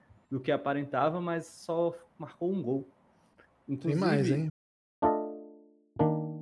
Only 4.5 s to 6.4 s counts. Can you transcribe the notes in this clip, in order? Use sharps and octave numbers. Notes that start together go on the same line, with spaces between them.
A3 D4 F4 A4 D#5
D#3 A#3 D4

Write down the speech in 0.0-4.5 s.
do que aparentava, mas só marcou um gol. Inclusive, tem mais, hein?